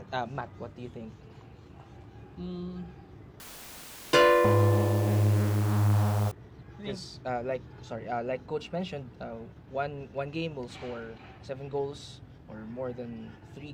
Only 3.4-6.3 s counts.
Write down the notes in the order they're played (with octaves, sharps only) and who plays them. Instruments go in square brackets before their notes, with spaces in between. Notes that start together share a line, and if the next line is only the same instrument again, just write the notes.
[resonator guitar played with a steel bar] F4 B4 D5
[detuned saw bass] G#2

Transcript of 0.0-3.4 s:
that? Uh, Matt, what do you think? Mm,